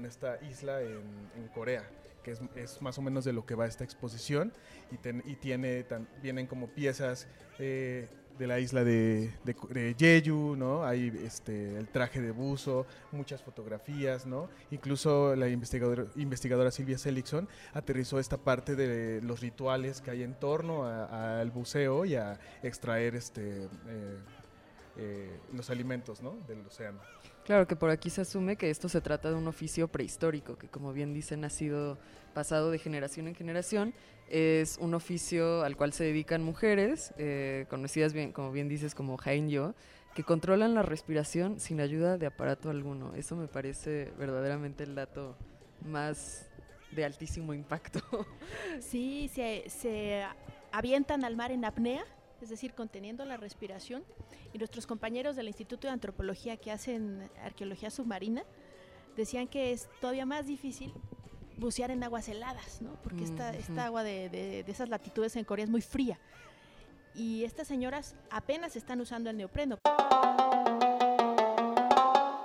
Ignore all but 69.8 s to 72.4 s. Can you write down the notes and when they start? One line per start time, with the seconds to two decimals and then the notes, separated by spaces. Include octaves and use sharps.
69.85 D4
69.99 C#4
70.11 C4
70.23 B3
70.39 C4
70.52 B3
70.66 A#3
70.81 B3
71.00 B3
71.19 A#3
71.38 A3
71.58 A#3
71.77 B3
71.91 C#4
71.97 C4
72.15 C#4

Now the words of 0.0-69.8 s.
en esta isla en, Corea, que es, es, más o menos de lo que va esta exposición y, ten, y tiene, tan, vienen como piezas eh, de la isla de, de, Jeju, ¿no? Hay este, el traje de buzo, muchas fotografías, ¿no? Incluso la investigadora, investigadora Silvia Seligson aterrizó esta parte de los rituales que hay en torno al buceo y a extraer este, eh, eh, los alimentos, ¿no? Del océano. Claro que por aquí se asume que esto se trata de un oficio prehistórico, que como bien dicen ha sido pasado de generación en generación. Es un oficio al cual se dedican mujeres, eh, conocidas bien, como bien dices, como Hainyo, que controlan la respiración sin ayuda de aparato alguno. Eso me parece verdaderamente el dato más de altísimo impacto. Sí, se, se avientan al mar en apnea es decir, conteniendo la respiración. Y nuestros compañeros del Instituto de Antropología que hacen arqueología submarina decían que es todavía más difícil bucear en aguas heladas, ¿no? Porque esta, esta agua de, de, de, esas latitudes en Corea es muy fría. Y estas señoras apenas están usando el neopreno,